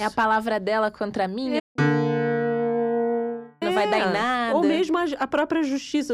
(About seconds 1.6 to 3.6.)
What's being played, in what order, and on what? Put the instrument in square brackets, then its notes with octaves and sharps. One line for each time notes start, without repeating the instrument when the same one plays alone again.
[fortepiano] D3 [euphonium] A#3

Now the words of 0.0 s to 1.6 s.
É a palavra dela contra mim, é.